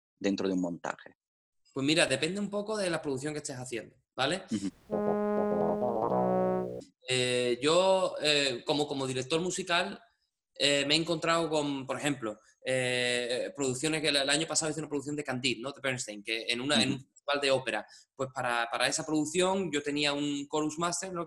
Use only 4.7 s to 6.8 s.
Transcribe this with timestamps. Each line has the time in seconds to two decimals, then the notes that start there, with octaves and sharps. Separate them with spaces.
4.92 F2 G#3
5.07 E2
5.37 F#2
5.51 F2
5.61 E2
5.68 F2
5.81 B2
5.88 A#2
5.96 A2
6.02 A#1 A#2
6.10 B1 B2 F#3